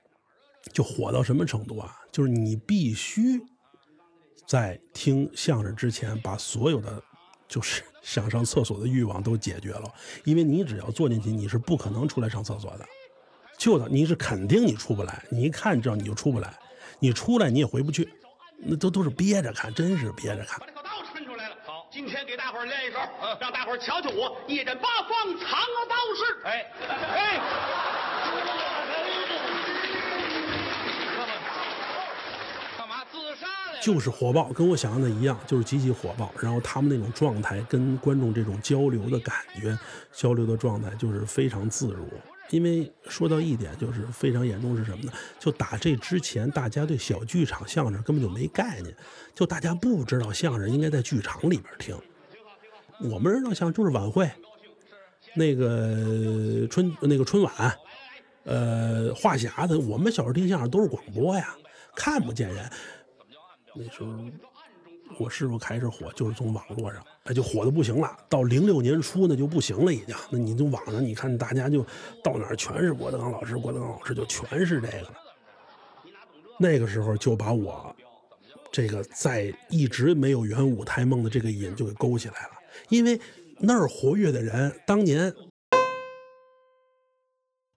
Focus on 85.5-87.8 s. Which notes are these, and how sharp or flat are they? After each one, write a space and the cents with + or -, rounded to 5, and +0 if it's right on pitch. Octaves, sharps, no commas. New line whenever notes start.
C5 -25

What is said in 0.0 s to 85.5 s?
就火到什么程度啊？就是你必须。在听相声之前，把所有的就是想上厕所的欲望都解决了，因为你只要坐进去，你是不可能出来上厕所的，就的你是肯定你出不来，你一看知道你就出不来，你出来你也回不去，那都都是憋着看，真是憋着看。把这口刀抻出来了，好，今天给大伙儿练一手，让大伙儿瞧瞧我一人八方藏刀式，哎哎。就是火爆，跟我想象的一样，就是极其火爆。然后他们那种状态，跟观众这种交流的感觉，交流的状态就是非常自如。因为说到一点，就是非常严重是什么呢？就打这之前，大家对小剧场相声根本就没概念，就大家不知道相声应该在剧场里边听。我们人照相就是晚会，那个春那个春晚，呃，话匣子，我们小时候听相声都是广播呀，看不见人。那时候我师傅开始火，就是从网络上，哎，就火的不行了。到零六年初那就不行了，已经。那你就网上，你看大家就到哪儿全是郭德纲老师，郭德纲老师就全是这个了。那个时候就把我这个在一直没有圆舞台梦的这个瘾就给勾起来了，因为那儿活跃的人当年